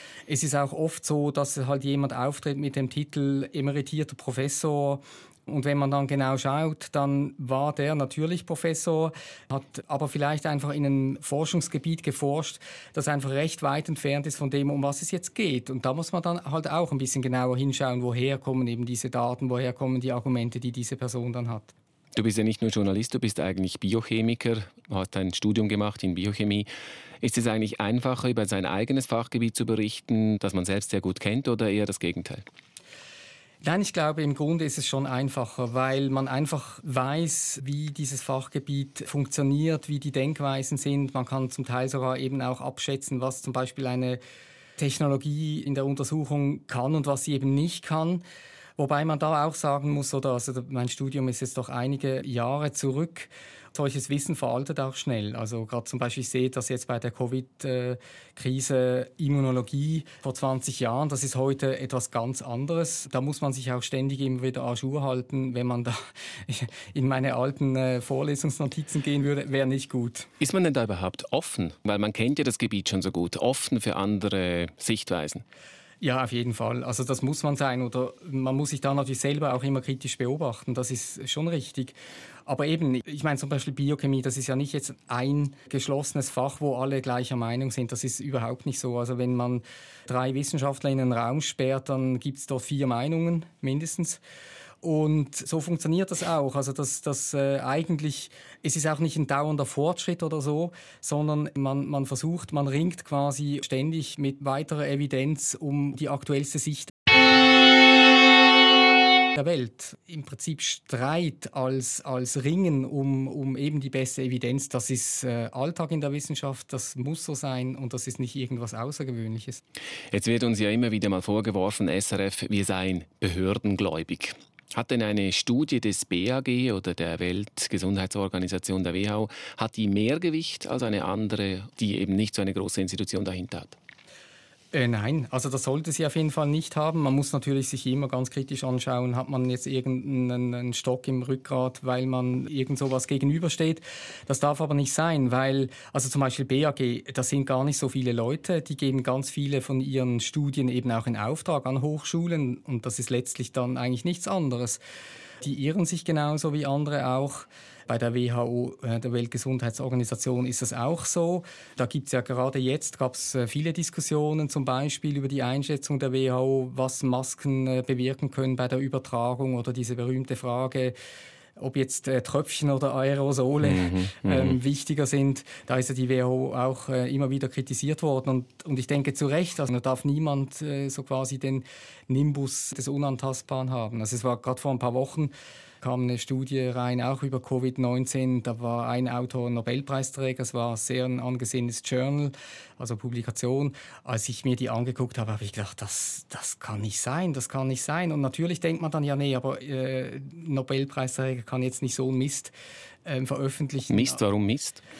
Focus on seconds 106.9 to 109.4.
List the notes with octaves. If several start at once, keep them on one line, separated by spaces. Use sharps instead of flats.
C4 F#4 A4